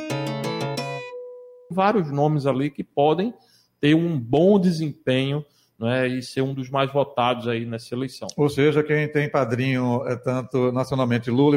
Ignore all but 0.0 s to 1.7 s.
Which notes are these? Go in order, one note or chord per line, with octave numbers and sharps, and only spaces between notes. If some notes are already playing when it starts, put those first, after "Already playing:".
Already playing: D#4
C#3 A4
A3
E3 A4
C#3
C#3 B4